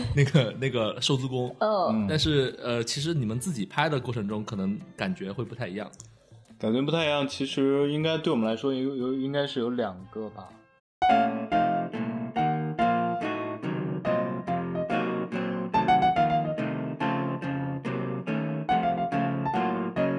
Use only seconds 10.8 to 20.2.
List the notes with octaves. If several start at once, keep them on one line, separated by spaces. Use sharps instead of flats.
F#5
A#2 A3 C#4 F5
C3 F3 A3 D#4 F5
C2 A#2 A3
D#2 D#3 A#3 F#5
A#2 F3 A#3 F4 F5
A2 A3 D#4 F#4
C#2 C3 D#3 F#3
C2 A#2 F#3 C4 F4 D#5
F2 C3 F3 F5
D#5
C3 F#3 A#3 D#4 F#4 F5
A#2 F#3 C4
C3 D#3 F#3 A3 A5
F#5
F#5
F2 D#3 A#3 F4 F5
F5
D#5
C2 C3 D#3 A3 D#4
C#3 F3 A3 C4 F4 A5
F2 C#3 F3
C2 C3 F#3 A#3
D#2 D#3 A3 C#4
C2 C3 F3 A3 F#5
F5
F5
C#3 F3 A3 F5
A5
A2 F#3 A#3 F4 F#5
C#3 F#3 A#3 C#4 D#5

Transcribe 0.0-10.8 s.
那个那个收租工。嗯，但是呃，其实你们自己拍的过程中，可能感觉会不太一样。感觉不太一样，其实应该对我们来说有有应该是有两个吧。